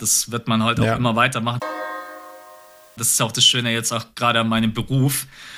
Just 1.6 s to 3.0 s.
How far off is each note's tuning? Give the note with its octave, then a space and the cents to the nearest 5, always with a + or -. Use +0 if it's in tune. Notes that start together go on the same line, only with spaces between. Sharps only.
D#4 +0 F#4 -35 C5 +20